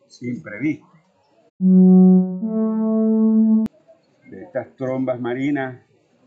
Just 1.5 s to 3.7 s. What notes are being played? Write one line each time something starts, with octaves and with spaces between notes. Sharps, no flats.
F#3
A3